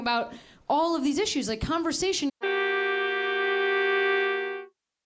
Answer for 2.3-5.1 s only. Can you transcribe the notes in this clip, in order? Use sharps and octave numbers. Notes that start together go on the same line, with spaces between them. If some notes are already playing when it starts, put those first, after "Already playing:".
A#3 F#4 G4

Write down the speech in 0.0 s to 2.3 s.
about all of these issues. Like, conversation